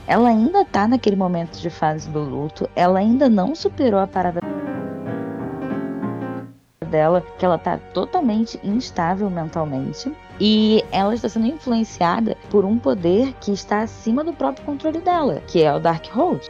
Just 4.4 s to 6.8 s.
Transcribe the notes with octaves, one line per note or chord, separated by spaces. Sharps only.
F#2 D3 G3 D#4
D4
C#4
C4
G2 E3 G#3
A2 E3 G3 A#3 C#4
E2 C3 D#3
C4
C3 F3 A3 C#4
A#2 F3 G#3
C4